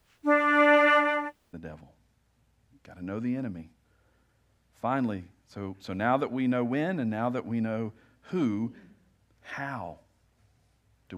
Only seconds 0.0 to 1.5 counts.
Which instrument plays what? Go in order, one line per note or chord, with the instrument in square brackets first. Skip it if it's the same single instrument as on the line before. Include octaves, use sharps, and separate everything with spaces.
[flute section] D4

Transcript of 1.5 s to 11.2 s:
the devil. Got to know the enemy. Finally, so, so now that we know when and now that we know who, how do